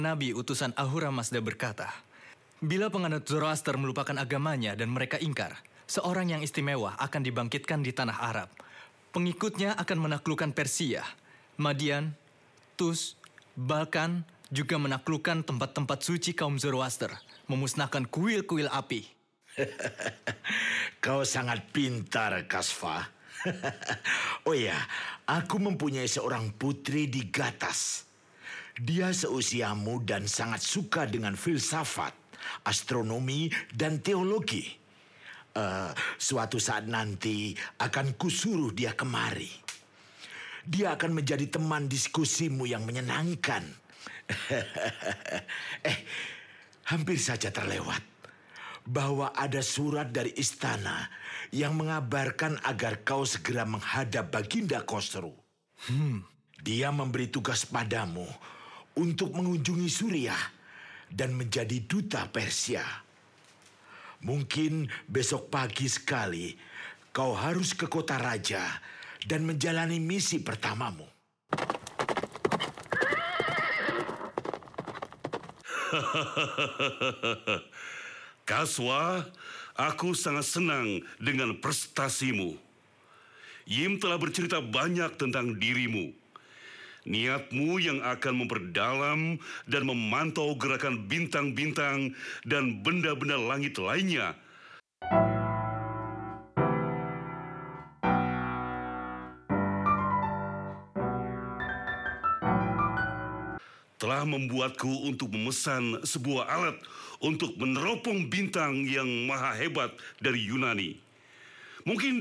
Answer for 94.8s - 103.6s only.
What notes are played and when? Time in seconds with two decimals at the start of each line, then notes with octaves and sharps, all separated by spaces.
95.02 F#5
95.11 B1 A2 E3 E5
96.57 D2 C3 E3
98.03 B1 B2 G5
99.50 G1 G2 D3
99.86 D6
99.98 C6
100.11 B5
100.22 A5
100.96 C2 B2
101.60 A6
101.69 G6
101.87 A6
102.06 G6
102.24 E6
102.42 B1 A2 E3 F#5
102.60 G5
102.79 D6
102.97 F#6